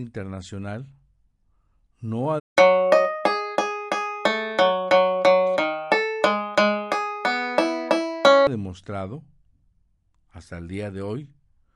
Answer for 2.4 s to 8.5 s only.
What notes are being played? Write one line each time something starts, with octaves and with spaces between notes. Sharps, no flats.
F#3
D#5
G#4
G#4
G#4
A3
F#3
F#3
F#3
D#3
A4
G#3
G#3
G#4
B3
E4
E4
C#4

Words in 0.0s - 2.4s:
internacional, no ha